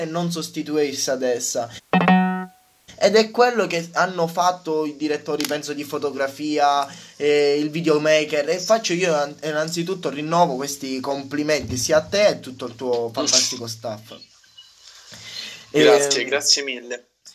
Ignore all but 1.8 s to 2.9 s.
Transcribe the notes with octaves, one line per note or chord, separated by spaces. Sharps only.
F#3
F3
F#3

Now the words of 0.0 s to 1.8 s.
e non sostituirsi ad essa.